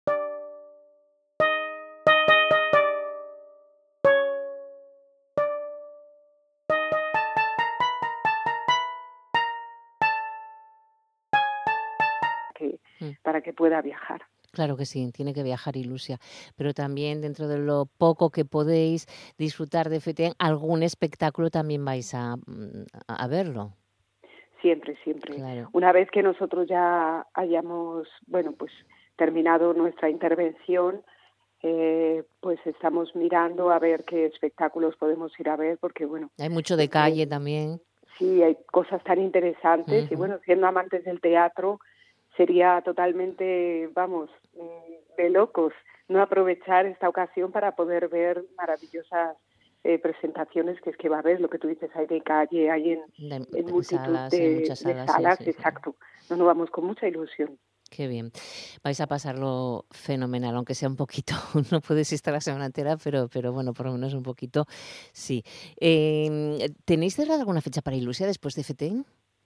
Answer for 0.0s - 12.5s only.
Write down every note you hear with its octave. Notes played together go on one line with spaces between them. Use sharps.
D5
D#5
D#5
D#5
D#5
D5
C#5
D5
D#5
D#5
A5
A5
A#5
B5
A#5
A5
A#5
B5
A#5
A5
G#5
A5
A5
A#5